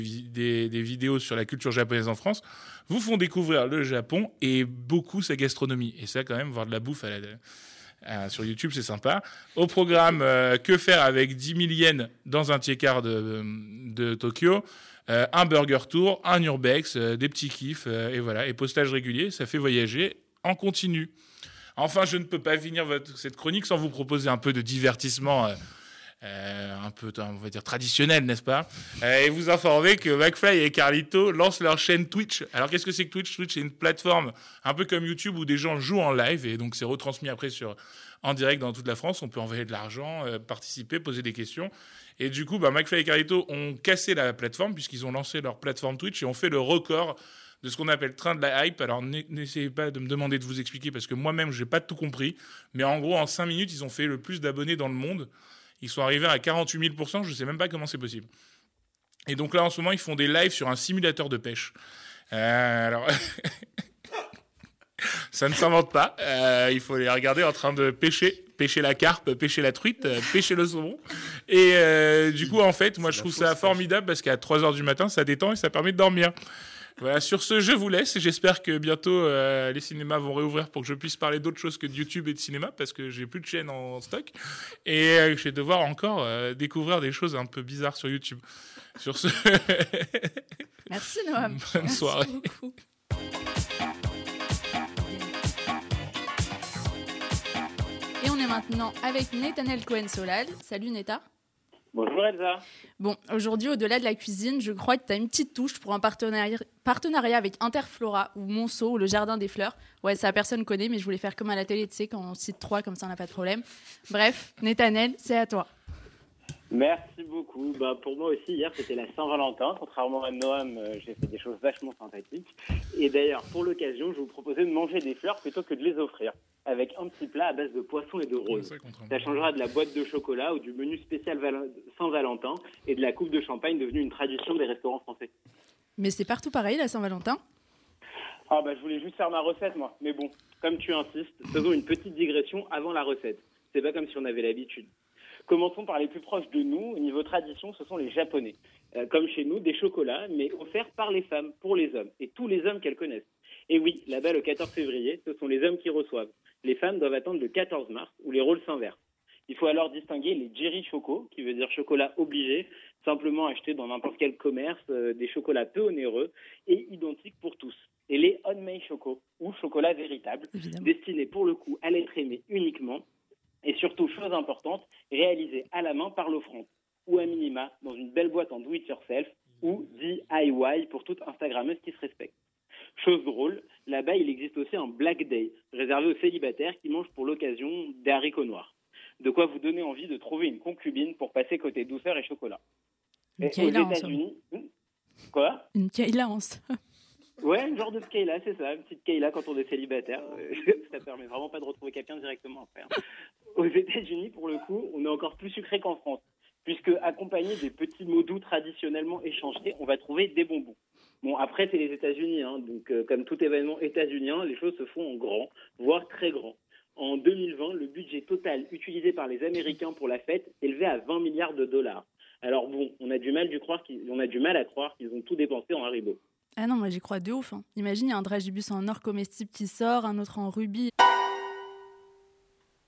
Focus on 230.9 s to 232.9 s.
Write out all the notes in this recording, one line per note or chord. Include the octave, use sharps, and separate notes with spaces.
G4 F#5 A#5 B5